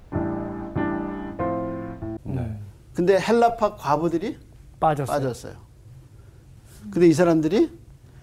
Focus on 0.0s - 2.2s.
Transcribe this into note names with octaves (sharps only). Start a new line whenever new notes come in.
A1 A2 G3 D4
A1 A2 G3 D4
A2 F3 C4 F4 C5
A2